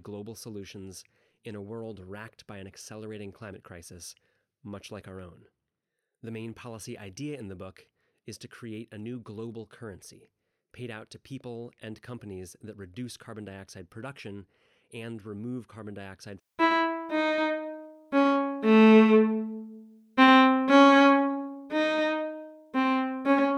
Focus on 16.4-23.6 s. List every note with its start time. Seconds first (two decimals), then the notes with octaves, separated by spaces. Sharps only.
16.60 E4
17.11 D#4
18.13 C#4
18.65 A3
20.18 C4
20.70 C#4
21.72 D#4
22.75 C4
23.26 C#4